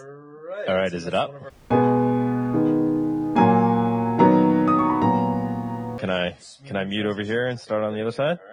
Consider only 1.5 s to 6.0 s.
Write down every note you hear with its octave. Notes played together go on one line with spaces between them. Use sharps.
B2 G#3 B3 G#5
D#3 G#3 B3
A#2 F#3 A#3 G#5
D#3 F#3 B3 A#5
D#6
C#6
B5
A#2 F#3 B3 A#5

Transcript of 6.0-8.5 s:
Can I, can I mute over here and start on the other side?